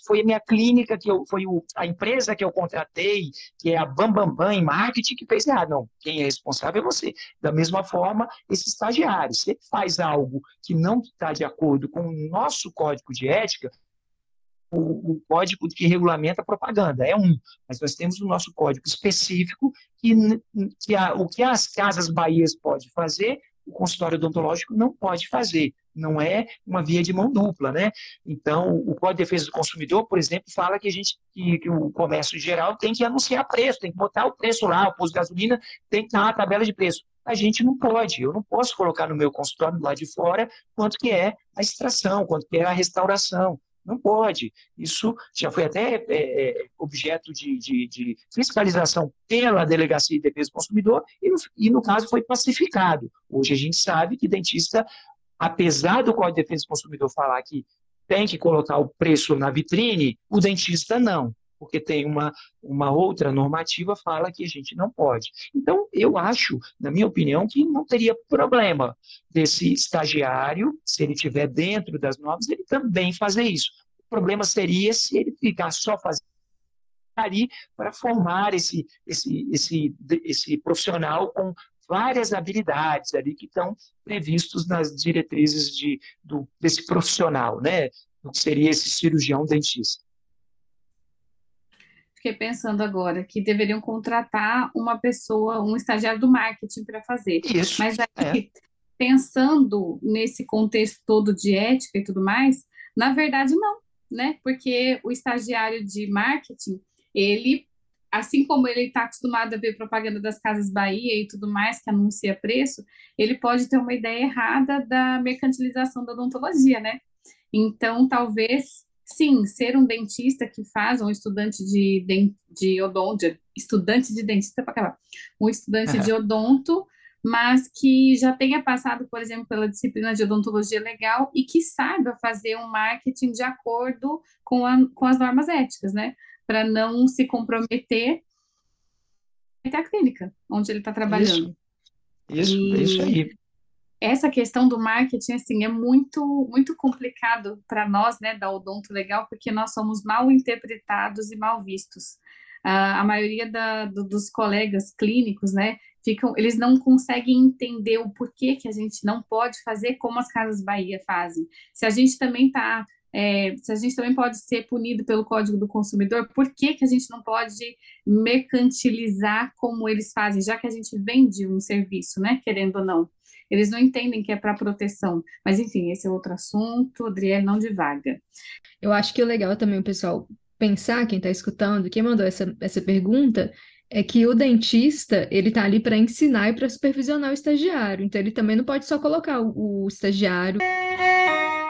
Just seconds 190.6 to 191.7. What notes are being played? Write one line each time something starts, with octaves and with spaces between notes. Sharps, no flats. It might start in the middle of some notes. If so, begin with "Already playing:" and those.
Already playing: F#4
F#4
D#4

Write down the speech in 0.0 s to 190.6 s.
foi a minha clínica, que eu, foi o, a empresa que eu contratei, que é a Bambambam Bam Bam marketing, que fez errado. Não, quem é responsável é você. Da mesma forma, esse estagiário, se ele faz algo que não está de acordo com o nosso código de ética, o, o, código que regulamenta a propaganda, é um, mas nós temos o nosso código específico que, que a, o que as casas Bahias pode fazer, o consultório odontológico não pode fazer, não é uma via de mão dupla, né? Então, o Código de Defesa do Consumidor, por exemplo, fala que a gente, que, que o comércio geral tem que anunciar preço, tem que botar o preço lá, o posto de gasolina tem que estar na tabela de preço. A gente não pode, eu não posso colocar no meu consultório lá de fora quanto que é a extração, quanto que é a restauração. Não pode. Isso já foi até é, é, objeto de, de, de, fiscalização pela Delegacia de Defesa do Consumidor e no, e, no caso, foi pacificado. Hoje a gente sabe que dentista, apesar do Código de Defesa do Consumidor falar que tem que colocar o preço na vitrine, o dentista não porque tem uma, uma outra normativa fala que a gente não pode. Então, eu acho, na minha opinião, que não teria problema desse estagiário, se ele estiver dentro das normas, ele também fazer isso. O problema seria se ele ficar só fazendo ali para formar esse, esse, esse, esse profissional com várias habilidades ali que estão previstos nas diretrizes de, do, desse profissional, né? O que seria esse cirurgião dentista fiquei pensando agora que deveriam contratar uma pessoa, um estagiário do marketing para fazer. Isso. Mas aí, é. pensando nesse contexto todo de ética e tudo mais, na verdade não, né? Porque o estagiário de marketing, ele, assim como ele está acostumado a ver propaganda das Casas Bahia e tudo mais, que anuncia preço, ele pode ter uma ideia errada da mercantilização da odontologia, né? Então, talvez sim, ser um dentista que faz, um estudante de, de, de odonto, estudante de dentista para acabar, um estudante uhum. de odonto, mas que já tenha passado, por exemplo, pela disciplina de odontologia legal e que saiba fazer um marketing de acordo com, a, com as normas éticas, né? Para não se comprometer até a clínica onde ele está trabalhando. Isso, isso, e... isso aí essa questão do marketing, assim, é muito, muito complicado para nós, né, da Odonto Legal, porque nós somos mal interpretados e mal vistos. Uh, a maioria da, do, dos colegas clínicos, né, ficam, eles não conseguem entender o porquê que a gente não pode fazer como as Casas Bahia fazem. Se a gente também está é, se a gente também pode ser punido pelo Código do Consumidor, por que, que a gente não pode mercantilizar como eles fazem, já que a gente vende um serviço, né, querendo ou não? Eles não entendem que é para proteção. Mas, enfim, esse é outro assunto. Adriele, não divaga. Eu acho que o legal também, o pessoal, pensar, quem está escutando, quem mandou essa, essa pergunta, é que o dentista, ele tá ali para ensinar e para supervisionar o estagiário. Então, ele também não pode só colocar o, o estagiário,